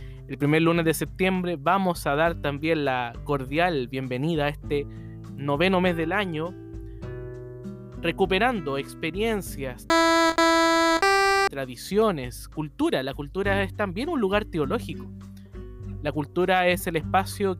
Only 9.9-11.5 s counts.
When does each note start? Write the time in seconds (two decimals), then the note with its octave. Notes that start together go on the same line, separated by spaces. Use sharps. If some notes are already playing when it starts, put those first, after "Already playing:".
Already playing: E4
10.37 E4
11.02 G4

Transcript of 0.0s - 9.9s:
el primer lunes de septiembre vamos a dar también la cordial bienvenida a este noveno mes del año, recuperando experiencias,